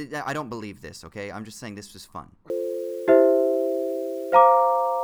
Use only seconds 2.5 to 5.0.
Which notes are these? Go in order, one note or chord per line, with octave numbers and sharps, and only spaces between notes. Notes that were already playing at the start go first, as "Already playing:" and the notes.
Already playing: F4 A4 C5
E4 G4 C5 E5
C5 F5 A#5 D6